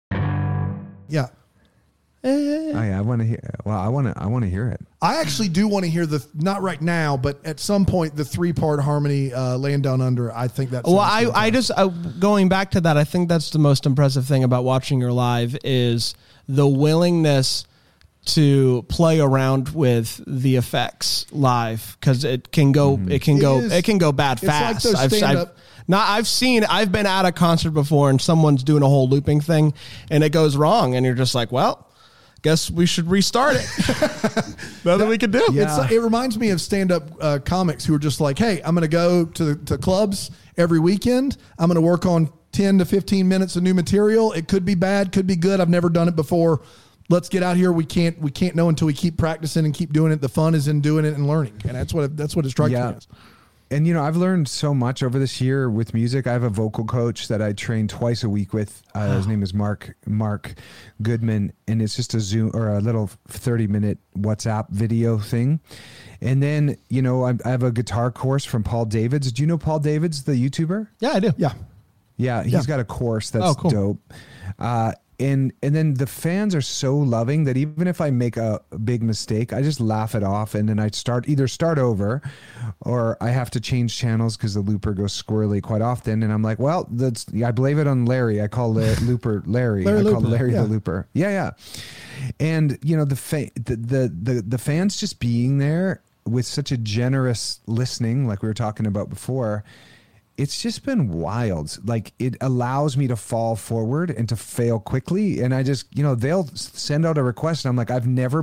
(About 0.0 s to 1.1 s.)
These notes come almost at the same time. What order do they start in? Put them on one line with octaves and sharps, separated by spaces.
G2 F3 D3 E3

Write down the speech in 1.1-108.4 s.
Yeah. Oh yeah, I want to hear. Well, I want to. I want to hear it. I actually do want to hear the not right now, but at some point the three part harmony uh, "Land Down Under." I think that's Well, I, I just uh, going back to that. I think that's the most impressive thing about watching your live is the willingness to play around with the effects live because it can go it can It go is- it can go bad it's like fast. those I've, I've not I've seen I've been at a concert before and someone's doing a whole looping thing and it goes wrong and you're just like well. Guess we should restart it. Nothing we can do. It's, it reminds me of stand up uh, comics who are just like, hey, I'm going to go to, to clubs every weekend. I'm going to work on 10 to 15 minutes of new material. It could be bad, could be good. I've never done it before. Let's get out here. We can't we can't know until we keep practicing and keep doing it. The fun is in doing it and learning, and that's what it, that's what it strikes me as. And you know, I've learned so much over this year with music. I have a vocal coach that I train twice a week with. Uh, his name is Mark Mark Goodman, and it's just a Zoom or a little thirty minute WhatsApp video thing. And then you know, I, I have a guitar course from Paul Davids. Do you know Paul Davids, the YouTuber? Yeah, I do. Yeah, Yeah, he's Yeah. got a course that's Oh, cool. dope. Uh, and and then the fans are so loving that even if I make a, big mistake, I just laugh it off, and then I start either start over, or I have to change channels because the looper goes squirrely quite often, and I'm like, well, that's I blame it on Larry. I call the looper Larry. Larry I call Looper, Larry yeah. the looper. Yeah, yeah. And you know the fa- the, the the the fans just being there with such a generous listening, like we were talking about before it's just been wild. Like it allows me to fall forward and to fail quickly. And I just, you know, they'll send out a request, and I'm like, I've never